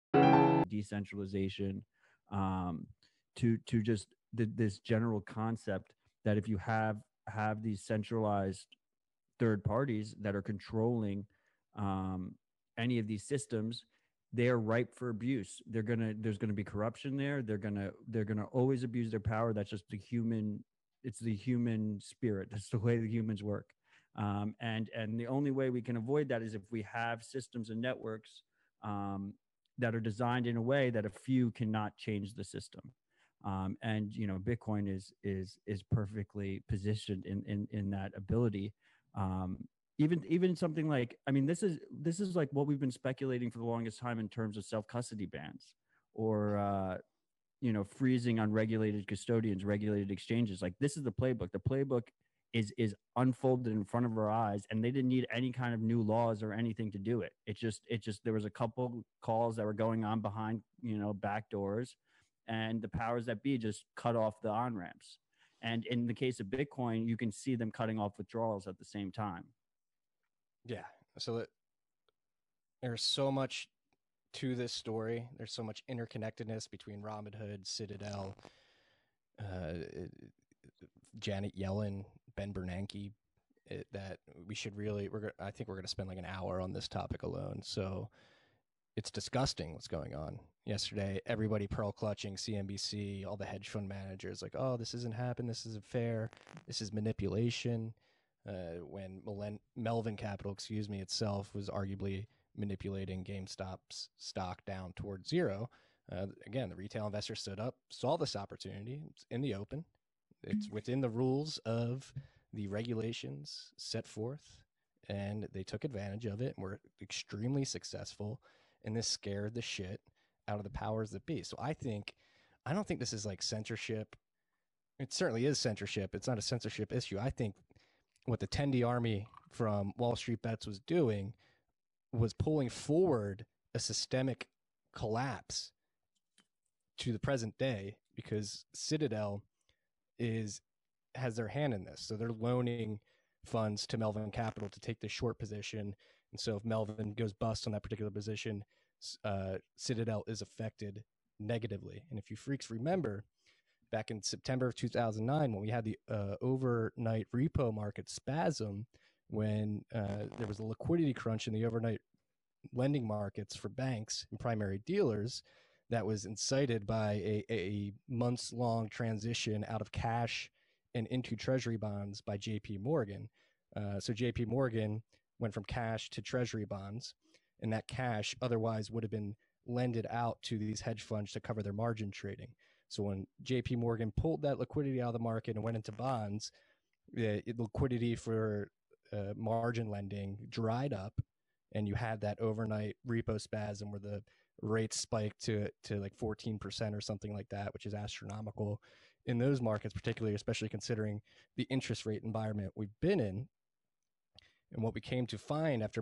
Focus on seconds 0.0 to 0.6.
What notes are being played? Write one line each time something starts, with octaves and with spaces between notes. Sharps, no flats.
C#3 E3 G#3 F#5
G5
A5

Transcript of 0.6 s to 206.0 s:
decentralization um, to to just the, this general concept that if you have have these centralized third parties that are controlling um, any of these systems they're ripe for abuse. They're gonna there's gonna be corruption there. They're gonna they're gonna always abuse their power. That's just the human it's the human spirit. That's the way the humans work. Um, and and the only way we can avoid that is if we have systems and networks um, that are designed in a way that a few cannot change the system. Um, and you know bitcoin is is is perfectly positioned in in in that ability. Um, even even something like i mean this is this is like what we've been speculating for the longest time in terms of self custody bans or uh you know freezing unregulated custodians regulated exchanges. Like this is the playbook. The playbook is is unfolded in front of our eyes and they didn't need any kind of new laws or anything to do it. It just it just there was a couple calls that were going on behind you know back doors and the powers that be just cut off the on ramps. And in the case of bitcoin you can see them cutting off withdrawals at the same time Yeah. So that there's so much to this story. There's so much interconnectedness between Robinhood, Citadel, uh, Janet Yellen, Ben Bernanke, it, that we should really. We're. I think we're going to spend like an hour on this topic alone. So it's disgusting what's going on. Yesterday, everybody pearl clutching CNBC, all the hedge fund managers, like, oh, this isn't happening. This isn't fair. This is manipulation uh, when Melen- Melvin Capital, excuse me, itself was arguably manipulating GameStop's stock down towards zero. Uh, again, the retail investor stood up, saw this opportunity. It's in the open. It's within the rules of the regulations set forth, and they took advantage of it and were extremely successful. And this scared the shit out of the powers that be. So I think, I don't think this is like censorship. It certainly is censorship. It's not a censorship issue. I think what the Tendi Army from Wall Street Bets was doing was pulling forward a systemic collapse to the present day because Citadel is has their hand in this. So they're loaning funds to Melvin Capital to take the short position. And so if Melvin goes bust on that particular position, uh, Citadel is affected negatively. And if you freaks remember, back in September of 2009 when we had the uh, overnight repo market spasm, when uh, there was a liquidity crunch in the overnight lending markets for banks and primary dealers that was incited by a, a months long transition out of cash and into treasury bonds by JP Morgan. Uh, so JP Morgan went from cash to treasury bonds, and that cash otherwise would have been lended out to these hedge funds to cover their margin trading. So when JP Morgan pulled that liquidity out of the market and went into bonds, the liquidity for uh, margin lending dried up, and you had that overnight repo spasm where the rates spiked to to like 14% or something like that, which is astronomical in those markets, particularly, especially considering the interest rate environment we've been in. And what we came to find after